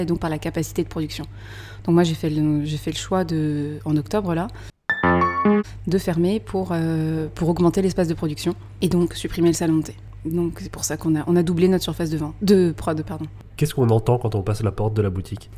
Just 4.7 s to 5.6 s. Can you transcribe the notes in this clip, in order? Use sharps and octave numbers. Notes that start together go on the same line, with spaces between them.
A6
F2
C#6
G#3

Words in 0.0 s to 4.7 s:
et donc par la capacité de production. Donc moi, j'ai fait le, choix en octobre là,